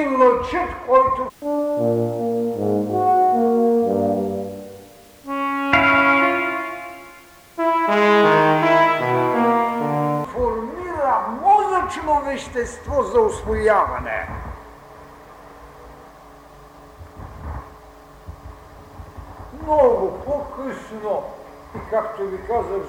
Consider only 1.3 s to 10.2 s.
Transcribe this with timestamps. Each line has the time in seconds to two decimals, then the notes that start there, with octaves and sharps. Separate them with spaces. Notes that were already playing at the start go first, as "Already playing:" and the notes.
1.43 D4
1.78 A#2
2.18 A#3
2.55 G#2
2.91 F#4
3.33 A#3
3.84 G2
5.27 C#4
5.73 E4 F5
6.21 F4
7.58 E4
7.88 G#3
8.23 D#3
8.62 E4
9.00 B2
9.34 A#3
9.80 D3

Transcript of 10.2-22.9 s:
формира мозъчно вещество за освояване. Много по-късно, и както ви казах,